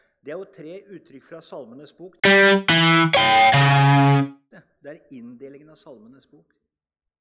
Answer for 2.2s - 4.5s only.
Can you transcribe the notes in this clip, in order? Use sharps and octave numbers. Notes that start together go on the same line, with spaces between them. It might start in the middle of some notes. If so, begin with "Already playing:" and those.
G3
E3
C#5 G5
C#3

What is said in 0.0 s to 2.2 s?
Det er jo tre uttrykk fra Salmenes bok.